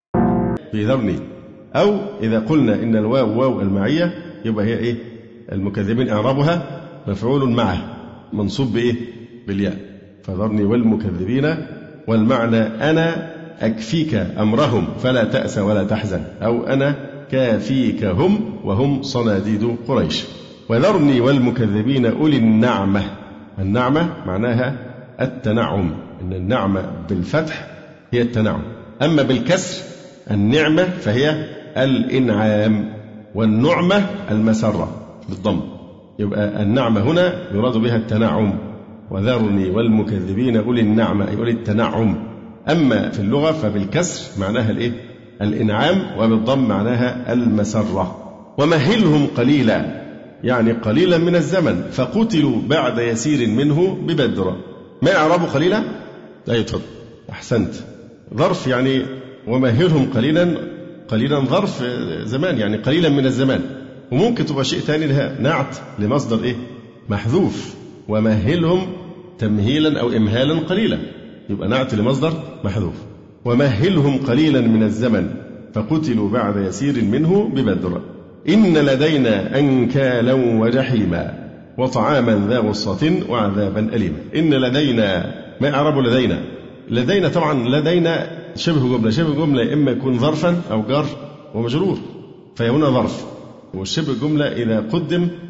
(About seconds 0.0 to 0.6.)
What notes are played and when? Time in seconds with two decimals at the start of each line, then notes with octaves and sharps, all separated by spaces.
0.14 C2 A#2 F3